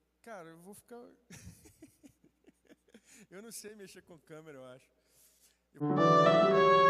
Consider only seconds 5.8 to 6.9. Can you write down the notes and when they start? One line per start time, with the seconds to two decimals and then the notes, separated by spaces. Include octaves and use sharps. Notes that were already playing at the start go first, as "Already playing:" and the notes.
Already playing: D3
5.89 F#3
5.98 E3 D5
6.26 F#3 E5
6.41 G3
6.54 C#5